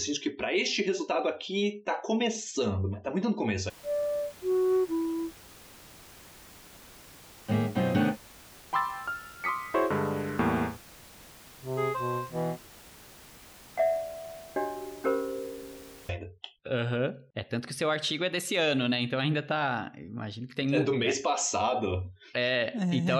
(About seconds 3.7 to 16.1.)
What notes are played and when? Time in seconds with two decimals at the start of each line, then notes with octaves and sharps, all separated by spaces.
3.85 D5
4.43 F#4
4.89 E4
7.48 A2 D#3 G#3 A#3 E5
7.75 F#2 B2 C4 D#4 F4
7.95 C3 D#3 A3 B3 C#4 D4
8.73 G5 B5 C6 D6 E6 A6
9.07 F6
9.44 C6 D6 D#6 B6 C#7
9.74 E4 F#4 G#4 C5 C#5 C#6
9.90 G2 D3 G#3
10.39 E2 A2 G3 A#3
11.59 C3
11.77 G#4
11.95 B2 C5
12.30 B2 E3
13.77 D5 E5 F#5
14.56 D4 F#4 G4 C#5 D#5
15.04 C#4 G4 A#4 C5 B5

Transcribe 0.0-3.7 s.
sinto que para este resultado aqui tá começando, mas tá muito no começo